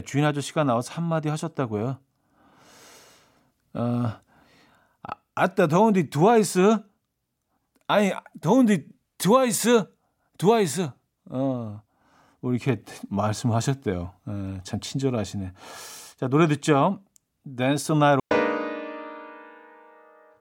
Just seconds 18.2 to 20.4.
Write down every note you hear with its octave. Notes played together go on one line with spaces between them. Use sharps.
G#3 A#3 D4 D#4 B4